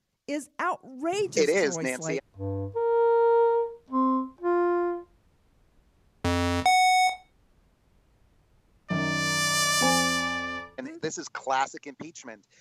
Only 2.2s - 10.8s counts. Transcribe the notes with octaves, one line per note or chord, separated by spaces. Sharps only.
G2
A#4
C4
F4
F2
F#5
F#2 D#3 D5
F2 C5 G#5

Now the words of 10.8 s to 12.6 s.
and this is classic impeachment.